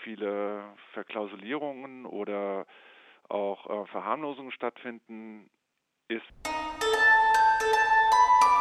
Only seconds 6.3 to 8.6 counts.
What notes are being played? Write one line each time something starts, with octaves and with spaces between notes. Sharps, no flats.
D#4
A4
A5
G6
A4
A5
B5
D6